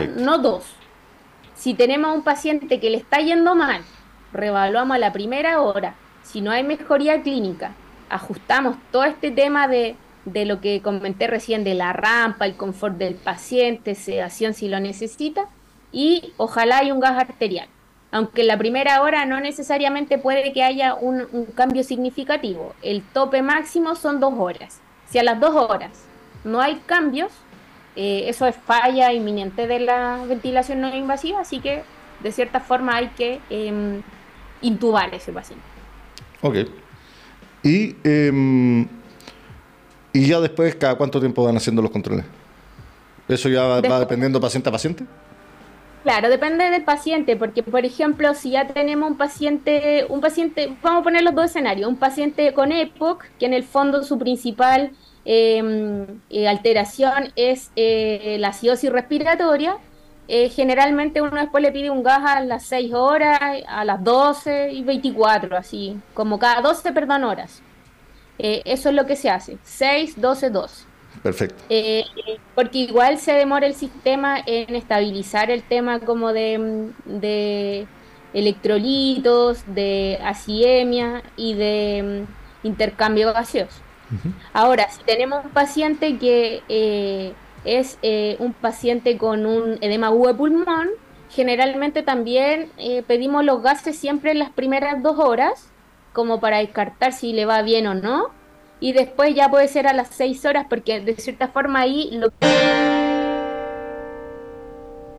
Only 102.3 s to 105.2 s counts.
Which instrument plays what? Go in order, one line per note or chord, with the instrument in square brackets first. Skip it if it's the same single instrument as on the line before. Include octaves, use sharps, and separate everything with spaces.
[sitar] A#3 C4 D4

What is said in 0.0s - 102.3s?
Perfecto. No dos. Si tenemos un paciente que le está yendo mal, revaluamos a la primera hora. Si no hay mejoría clínica, ajustamos todo este tema de, de lo que comenté recién de la rampa, el confort del paciente, sedación si lo necesita, y ojalá hay un gas arterial aunque en la primera hora no necesariamente puede que haya un, un, cambio significativo. El tope máximo son dos horas. Si a las dos horas no hay cambios, eh, eso es falla inminente de la ventilación no invasiva, así que de cierta forma hay que eh, intubar ese paciente. Ok. Y, eh, y ya después, ¿cada cuánto tiempo van haciendo los controles? ¿Eso ya va, va dependiendo paciente a paciente? Claro, depende del paciente, porque por ejemplo, si ya tenemos un paciente, un paciente, vamos a poner los dos escenarios, un paciente con EPOC, que en el fondo su principal eh, eh, alteración es eh, la acidosis respiratoria, generalmente uno después le pide un gas a las 6 horas, a las 12 y 24, así, como cada 12, perdón, horas. eso es lo que se hace, 6, 12, 12. Perfecto. Eh, porque igual se demora el sistema en estabilizar el tema como de, de electrolitos, de acidemia y de um, intercambio gaseoso. Uh -huh. Ahora, si tenemos un paciente que eh, es eh, un paciente con un edema agudo de pulmón, generalmente también eh, pedimos los gases siempre en las primeras dos horas, como para descartar si le va bien o no y después ya puede ser a las 6 horas porque de cierta forma ahí lo